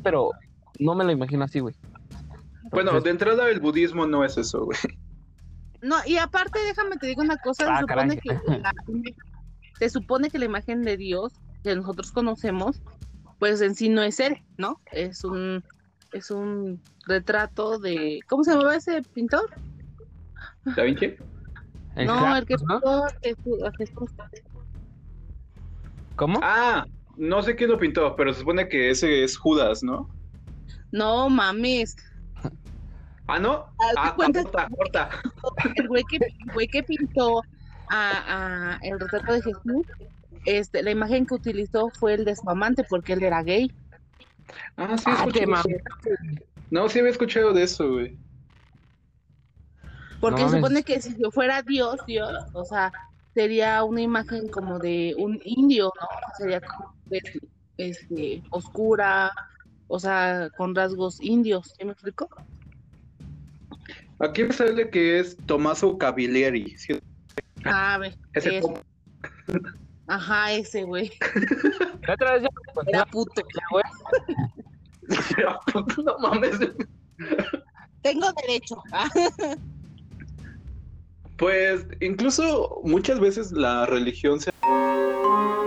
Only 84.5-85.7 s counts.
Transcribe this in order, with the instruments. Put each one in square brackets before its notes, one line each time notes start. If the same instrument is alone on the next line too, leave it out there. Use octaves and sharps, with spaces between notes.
[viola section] C4 G4 C#5 [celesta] A#5
[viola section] G#3 C#4 G#4 [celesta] C6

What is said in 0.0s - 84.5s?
pero no me lo imagino así, güey. Bueno, de entrada el budismo no es eso, güey. No, y aparte, déjame te digo una cosa, se, ah, supone que la, se supone que la imagen de Dios que nosotros conocemos, pues en sí no es él, ¿no? Es un es un retrato de ¿cómo se llama ese pintor? ¿Da Vinci? no, el que pintó a Jesús. ¿Cómo? Ah, no sé quién lo pintó, pero se supone que ese es Judas, ¿no? No mames. Ah, ¿no? Ah, corta, corta. El güey que, güey que pintó a, a, el retrato de Jesús, este, la imagen que utilizó fue el desmamante porque él era gay. Ah, sí, ah, No, sí había escuchado de eso, güey. Porque se supone que si yo fuera Dios, Dios, o sea, sería una imagen como de un indio, ¿no? Sería como este, oscura, o sea, con rasgos indios, ¿sí me explico? Aquí me sale que es Tommaso Cavalieri. ¿sí? Ah, ve. Ese Ajá, ese güey. otra vez Era puto. güey. Era puto, no mames. Tengo derecho. Pues incluso muchas veces la religión se